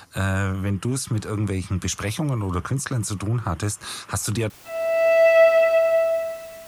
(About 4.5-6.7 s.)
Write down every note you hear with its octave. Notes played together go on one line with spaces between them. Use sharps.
E5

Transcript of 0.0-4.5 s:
äh, wenn du es mit irgendwelchen Besprechungen oder Künstlern zu tun hattest, hast du dir